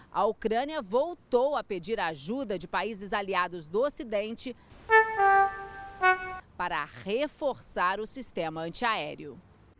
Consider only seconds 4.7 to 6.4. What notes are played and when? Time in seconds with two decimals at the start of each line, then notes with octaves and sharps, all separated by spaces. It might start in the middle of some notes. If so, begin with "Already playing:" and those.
4.91 A4
5.18 G4
6.03 F#4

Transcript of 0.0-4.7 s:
a Ucrânia voltou a pedir ajuda de países aliados do Ocidente